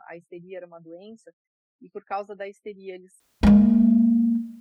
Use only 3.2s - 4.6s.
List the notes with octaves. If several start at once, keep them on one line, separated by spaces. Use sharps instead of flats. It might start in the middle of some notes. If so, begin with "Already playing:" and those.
G#3 A#3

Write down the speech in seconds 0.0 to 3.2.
A histeria era uma doença e por causa da histeria eles